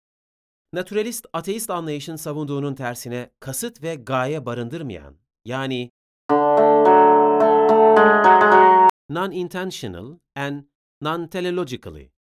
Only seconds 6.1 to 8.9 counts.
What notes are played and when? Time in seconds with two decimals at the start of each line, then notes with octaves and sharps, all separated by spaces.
6.29 D3
6.57 A3
6.85 F#3
7.40 A3
7.69 A3
7.96 G#3
8.24 F#3
8.41 G#3
8.52 F#3